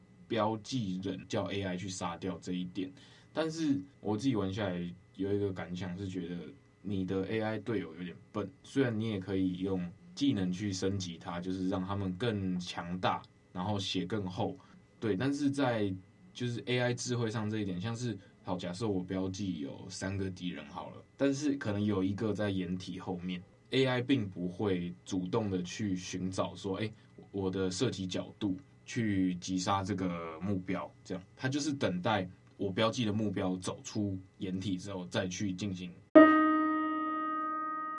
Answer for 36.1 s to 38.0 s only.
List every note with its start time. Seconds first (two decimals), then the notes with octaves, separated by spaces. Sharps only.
36.15 D#4